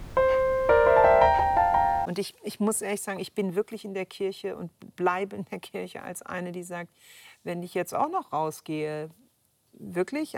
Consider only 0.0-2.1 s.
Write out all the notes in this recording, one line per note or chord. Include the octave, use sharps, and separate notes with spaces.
C5
A#4 D5
C5 E5
A5
E5 G5
G5 A#5
G5 A#5
F5 A5
G5 A#5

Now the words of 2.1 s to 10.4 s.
Und ich, ich muss ehrlich sagen, ich bin wirklich in der Kirche und bleibe in der Kirche als eine, die sagt, wenn ich jetzt auch noch rausgehe, wirklich?